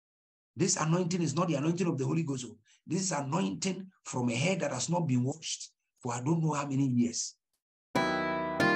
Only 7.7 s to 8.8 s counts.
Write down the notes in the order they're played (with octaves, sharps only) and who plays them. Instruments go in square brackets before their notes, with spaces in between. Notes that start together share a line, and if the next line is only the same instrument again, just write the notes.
[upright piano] D#2 D#3 F#3 B3 [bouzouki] E4
[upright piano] D#3 G3 A#3 [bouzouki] F4